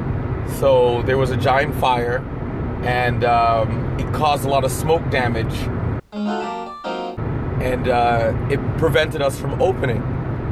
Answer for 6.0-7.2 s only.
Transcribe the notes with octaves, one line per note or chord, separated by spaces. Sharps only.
G#3 C#4
D#4 F4 F#4 A4
F#2 A#3 G4 G5 A5 B5
D5
F3 F#3 A#3 C4 D#4 F4